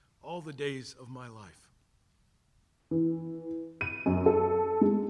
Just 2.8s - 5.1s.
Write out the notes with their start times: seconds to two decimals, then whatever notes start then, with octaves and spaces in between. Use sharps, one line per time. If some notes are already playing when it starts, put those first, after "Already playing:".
2.91 E3
3.81 D#7
4.06 F#2
4.26 A4
4.81 G#3